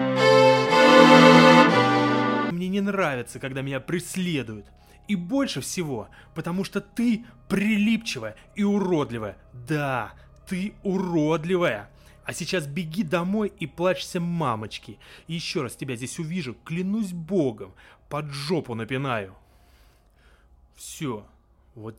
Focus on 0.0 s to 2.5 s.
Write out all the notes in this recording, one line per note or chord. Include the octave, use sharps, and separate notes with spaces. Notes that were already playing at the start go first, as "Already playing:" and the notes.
Already playing: C3 G3 C4
A4 C5
E3 B3 D4 A4 C5
B2 A3 D4 G4 B4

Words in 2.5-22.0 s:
мне не нравится, когда меня преследуют. И больше всего, потому что ты прилипчивая и уродливая. Да, ты уродливая. А сейчас беги домой и плачься мамочки. Еще раз тебя здесь увижу, клянусь богом, под жопу напинаю. Все. Вот